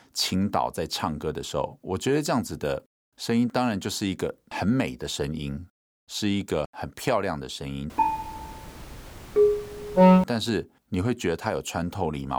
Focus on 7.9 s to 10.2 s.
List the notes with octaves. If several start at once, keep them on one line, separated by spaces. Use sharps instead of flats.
D#4 A5 A#5
G#4
F#3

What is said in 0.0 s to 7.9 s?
倾倒，在唱歌的时候，我觉得这样子的声音当然就是一个很美的声音，是一个很漂亮的声音。